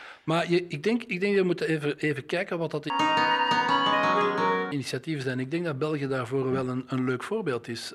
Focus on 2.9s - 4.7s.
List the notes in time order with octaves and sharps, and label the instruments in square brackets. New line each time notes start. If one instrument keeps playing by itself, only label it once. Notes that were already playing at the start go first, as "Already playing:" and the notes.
Already playing: [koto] B3 C#4 [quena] A#5
[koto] D#4
B3
B3
[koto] C#4 [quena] B5
[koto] G#3
[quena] D#5
[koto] F#3
[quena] G#4
[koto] G#3
[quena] G#4
[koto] F#3 [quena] A#4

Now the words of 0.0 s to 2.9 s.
Maar je, ik, denk, ik denk dat we moeten even, even kijken wat dat de